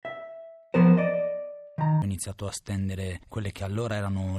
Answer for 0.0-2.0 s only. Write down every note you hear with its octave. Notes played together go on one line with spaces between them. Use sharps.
E5
F3 B3 A#4 C5
D5 D#5
D#3 A#5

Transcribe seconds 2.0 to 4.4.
ho iniziato a stendere quelle che allora erano